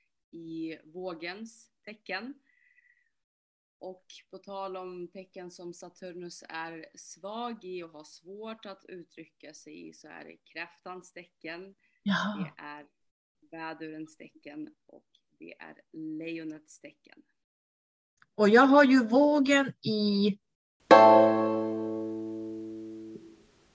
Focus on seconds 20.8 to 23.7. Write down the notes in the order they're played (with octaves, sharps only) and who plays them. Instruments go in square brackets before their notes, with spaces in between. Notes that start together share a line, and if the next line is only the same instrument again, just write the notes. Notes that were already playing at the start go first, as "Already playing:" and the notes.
[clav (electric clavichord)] A2 [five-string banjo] A4 C5 C#5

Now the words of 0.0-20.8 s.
i vågens tecken. Och på tal om tecken som Saturnus är svag i och har svårt att uttrycka sig i så är det kräftans tecken, Ja. det är vädurens tecken och det är lejonets tecken. Och jag har ju vågen i